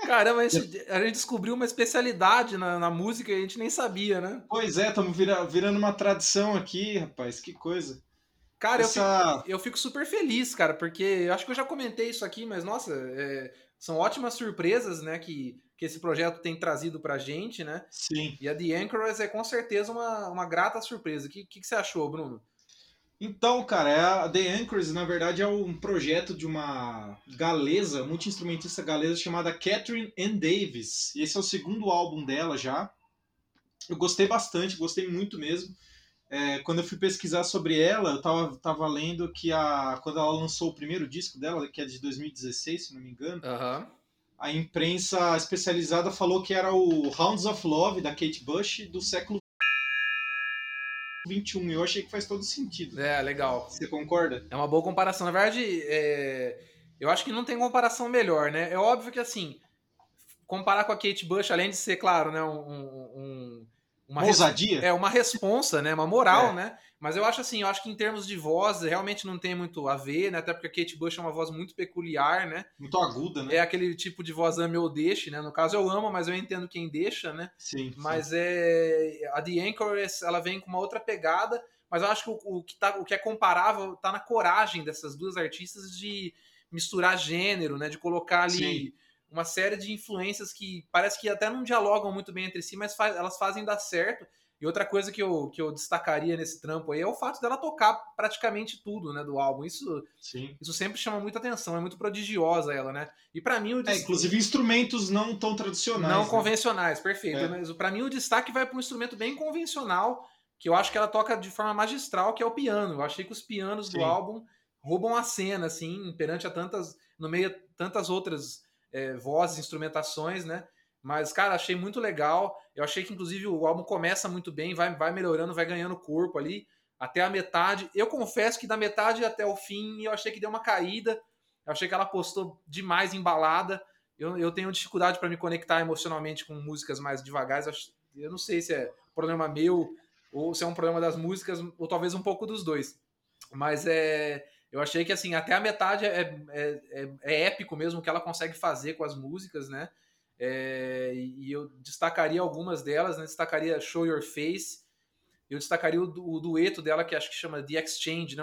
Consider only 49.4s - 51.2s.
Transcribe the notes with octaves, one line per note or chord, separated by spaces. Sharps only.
E6 G#6 A6 D7 D#7 F7